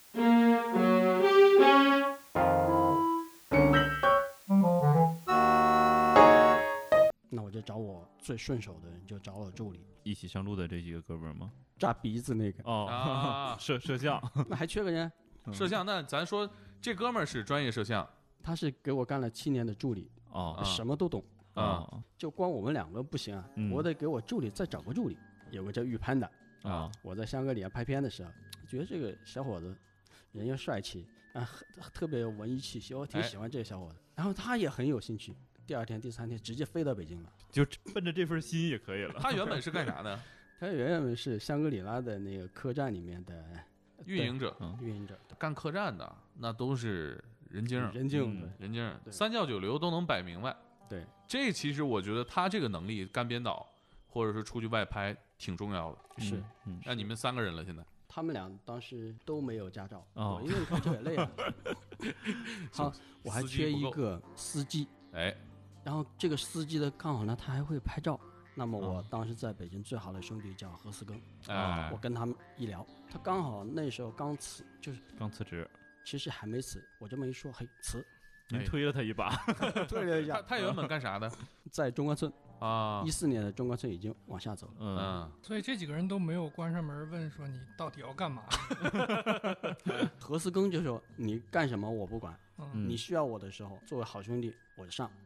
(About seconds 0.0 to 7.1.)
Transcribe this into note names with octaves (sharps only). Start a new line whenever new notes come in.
A#3
F#3
G4
C#4
F2 D#3 F4
E4
C2 D3 C#4 C#7
E6 G6 A#6 B6 F#7
C#5 G5 C#6 F#6 G6
G3
F3
D3
E3
D#2 F#4 E6
D#4 G#4 C#5
D#5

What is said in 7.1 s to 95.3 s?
那我就找我最顺手的人，就找我助理。一起上路的这几个哥们儿吗？扎鼻子那个哦， 摄摄像，那还缺个人。摄像，那咱说。这哥们儿是专业摄像，他是给我干了七年的助理，哦，什么都懂啊。就光我们两个不行啊，我得给我助理再找个助理，有个叫玉潘的啊。我在香格里拉拍片的时候，觉得这个小伙子人又帅气啊，特别有文艺气息，我挺喜欢这个小伙子。然后他也很有兴趣，第二天、第三天直接飞到北京了，就奔着这份心也可以了。他原本是干啥的？他原本是香格里拉的那个客栈里面的。运营者，运营者干客栈的那都是人精，人精，人精，三教九流都能摆明白。对，这其实我觉得他这个能力干编导，或者是出去外拍挺重要的。是，那你们三个人了，现在他们俩当时都没有驾照，我一个人开车也累了。好，我还缺一个司机，哎，然后这个司机的刚好呢，他还会拍照。那么我当时在北京最好的兄弟叫何思庚，啊，我跟他们一聊，他刚好那时候刚辞，就是刚辞职，其实还没辞，我这么一说，嘿，辞，您推了他一把，推了一下。他他原本干啥的？在中关村啊，一四年的中关村已经往下走了，嗯，所以这几个人都没有关上门问说你到底要干嘛。何思庚就说你干什么我不管，嗯，你需要我的时候，作为好兄弟我就上，